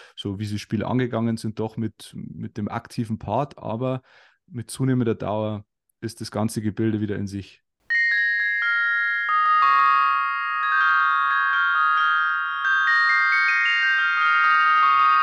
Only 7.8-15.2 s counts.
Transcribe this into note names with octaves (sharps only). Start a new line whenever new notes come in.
A#6
C7
G#6
A#6
G#6
F6
D#6
D#6
C#6
D#6
G#6
G6
F6
G6
G#6
F6
D#6
F6
G6
A#6
C7
C#7
D#7
F7
G6
F6
D#6
F6
D#6
D#6
D#6
C#6
D#6